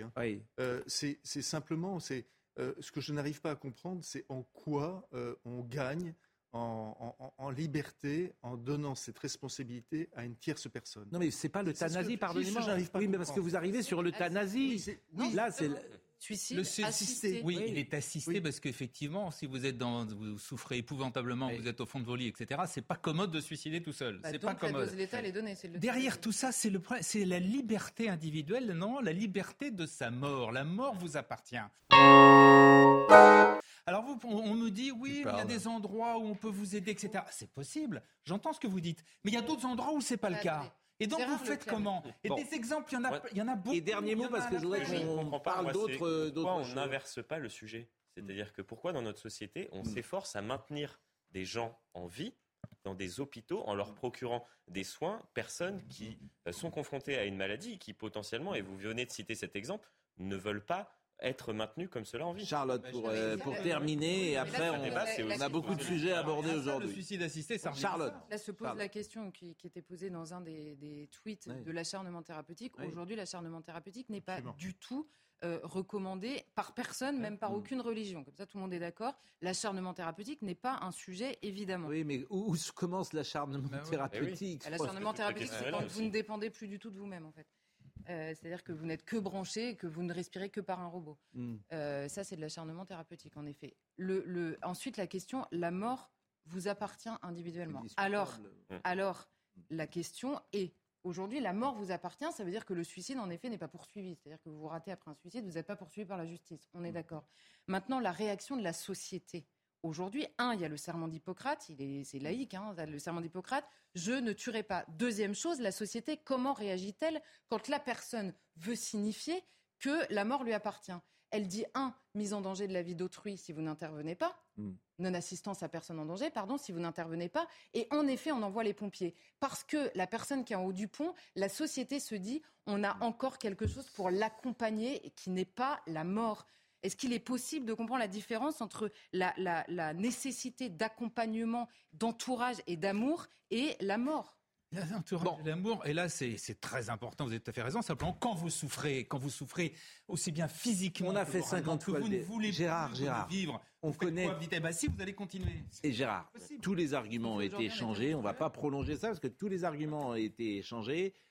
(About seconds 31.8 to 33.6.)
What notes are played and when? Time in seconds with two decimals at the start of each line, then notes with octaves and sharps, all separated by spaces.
31.92 C#3 C5 C#5 A#5
33.09 G#3 D#4 A4 B4 D#5 F#5